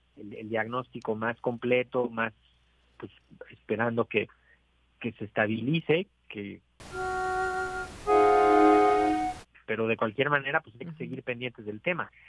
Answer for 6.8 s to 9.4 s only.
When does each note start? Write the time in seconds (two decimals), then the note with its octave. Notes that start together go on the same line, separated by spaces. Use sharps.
6.91 F#4 F6
8.08 D#4 F4 G#4 C5 F5 F#5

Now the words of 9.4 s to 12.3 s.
pero de cualquier manera, pues hay que seguir pendientes del tema.